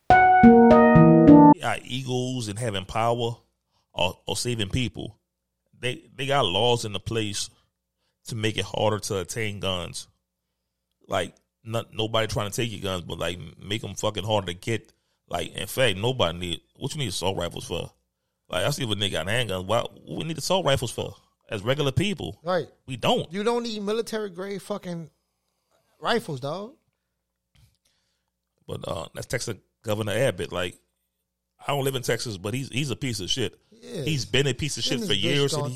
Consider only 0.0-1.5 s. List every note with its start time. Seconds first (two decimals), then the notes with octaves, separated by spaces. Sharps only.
0.10 F#5
0.43 A#3
0.71 D#5
0.95 E3
1.27 D4